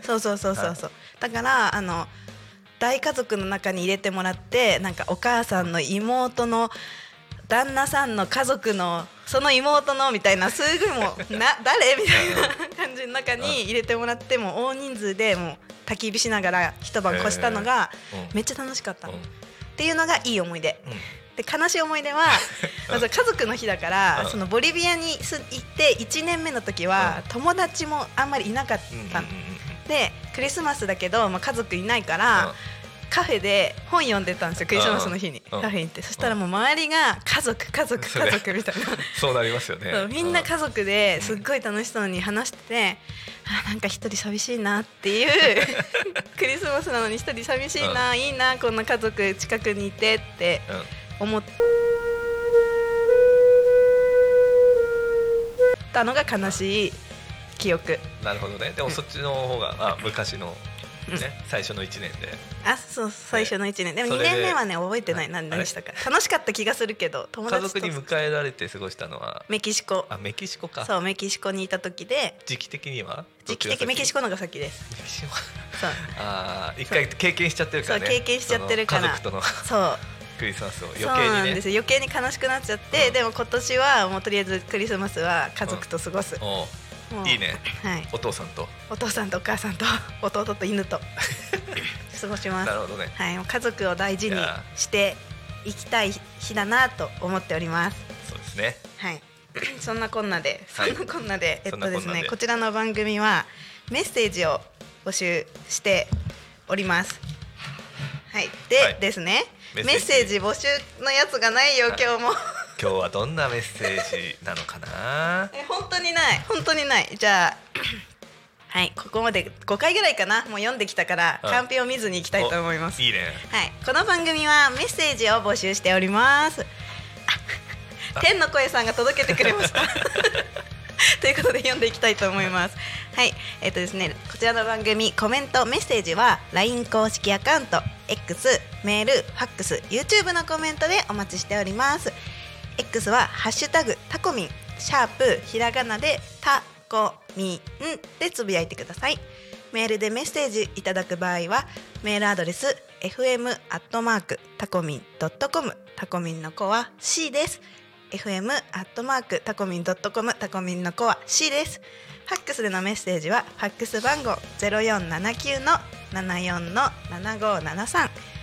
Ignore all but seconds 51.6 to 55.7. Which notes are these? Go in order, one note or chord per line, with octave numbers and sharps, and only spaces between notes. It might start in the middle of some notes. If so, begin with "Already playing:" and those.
Already playing: A#4
A#4
B4
B4
A#4
B4